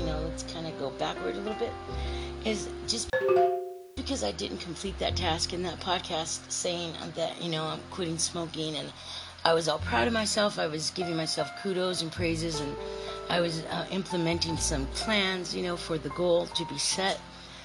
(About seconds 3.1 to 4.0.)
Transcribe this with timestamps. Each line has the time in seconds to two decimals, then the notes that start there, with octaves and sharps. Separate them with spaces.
3.13 C5
3.21 G4
3.29 F#4
3.36 F5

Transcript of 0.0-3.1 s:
know, let's kind of go backward a little bit is just